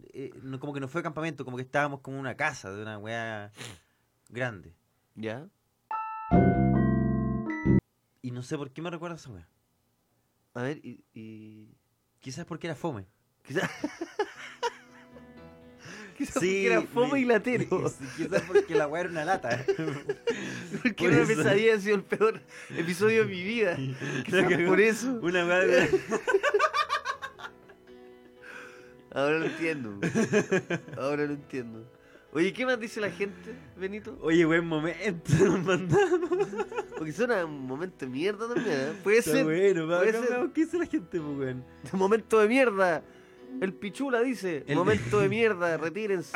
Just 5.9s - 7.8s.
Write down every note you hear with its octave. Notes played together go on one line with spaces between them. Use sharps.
A5 E6
C2 F#2 C3 B4 D5 F5
C2
A3 F4
D#4 B6
C2 F#2